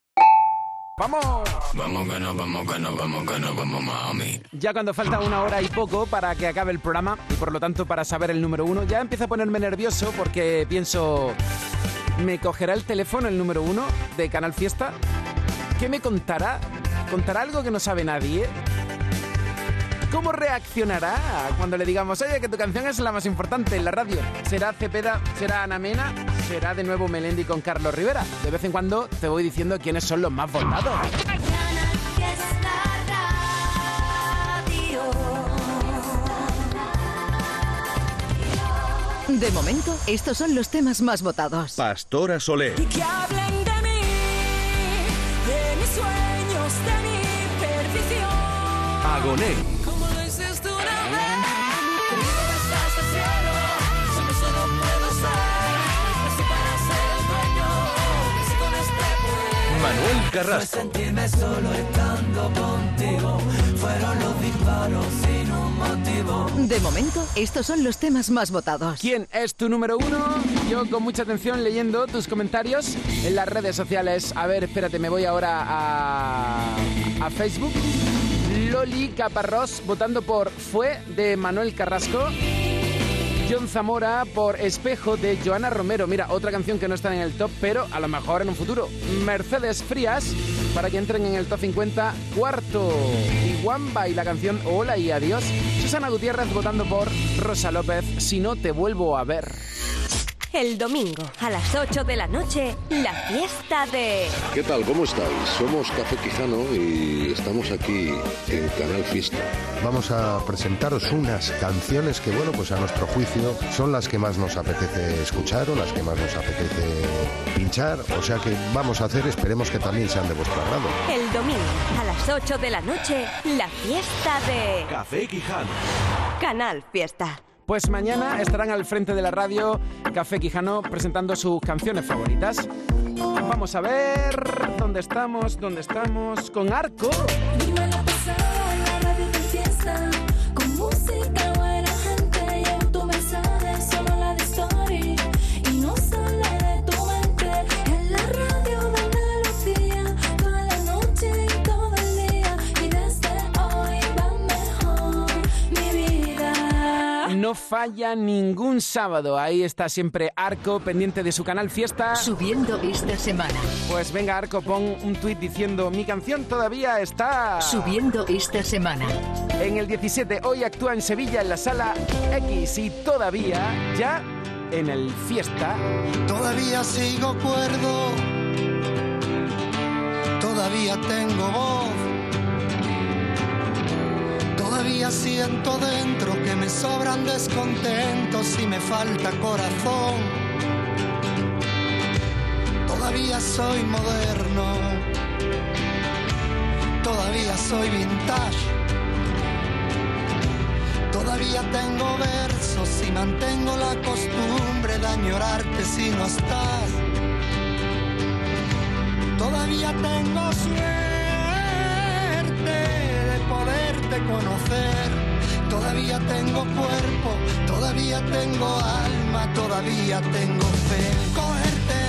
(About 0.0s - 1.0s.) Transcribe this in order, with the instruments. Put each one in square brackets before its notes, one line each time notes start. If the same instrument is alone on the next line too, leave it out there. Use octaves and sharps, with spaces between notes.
[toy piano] G5 A5